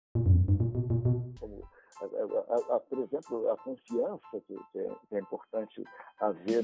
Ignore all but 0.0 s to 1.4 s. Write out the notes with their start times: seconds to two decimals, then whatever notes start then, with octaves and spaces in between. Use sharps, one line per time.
0.15 A#2
0.26 F#2
0.33 E2
0.37 F#2
0.48 G2
0.60 A#2
0.75 B2
0.90 A#2
1.05 B2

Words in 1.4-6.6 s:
como a, a, a, por exemplo, a confiança que, que, é, que é, importante haver